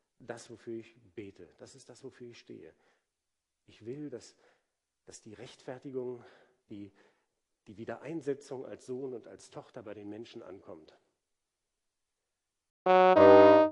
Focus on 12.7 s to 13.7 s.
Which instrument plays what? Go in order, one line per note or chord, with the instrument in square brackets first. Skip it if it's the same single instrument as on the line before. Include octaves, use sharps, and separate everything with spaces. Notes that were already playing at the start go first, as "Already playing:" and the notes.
[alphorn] F#3
[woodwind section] G2 [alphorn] D#4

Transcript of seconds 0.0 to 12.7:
das, wofür ich bete. Das ist das, wofür ich stehe. Ich will, dass, dass die Rechtfertigung, die, die Wiedereinsetzung als Sohn und als Tochter bei den Menschen ankommt.